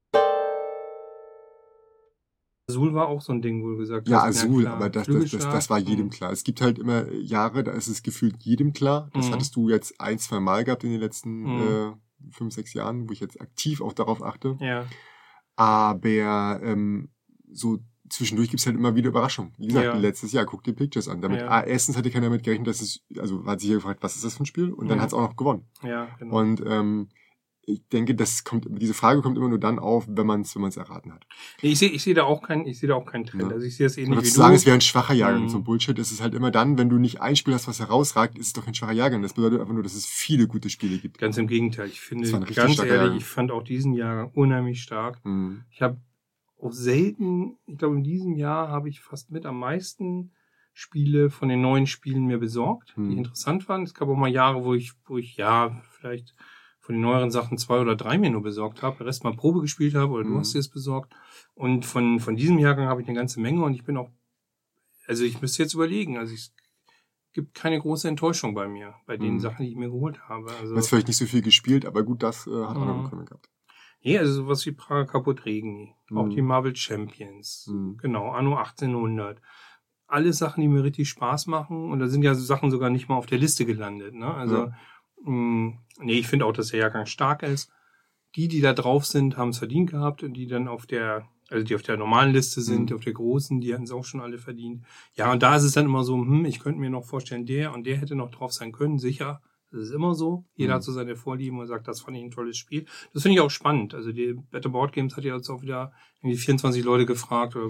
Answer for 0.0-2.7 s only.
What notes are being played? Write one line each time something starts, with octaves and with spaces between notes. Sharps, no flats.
A4 A#4 C5 D5 D#5 G5